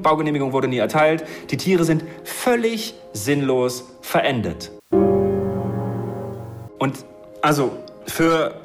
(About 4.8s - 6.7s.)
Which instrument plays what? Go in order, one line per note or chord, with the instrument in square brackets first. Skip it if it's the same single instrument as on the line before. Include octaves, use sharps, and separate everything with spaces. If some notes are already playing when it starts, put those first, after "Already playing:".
[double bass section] F#1 A#2 C#3 [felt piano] G3 [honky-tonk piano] F4 C#5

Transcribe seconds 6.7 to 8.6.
Und also für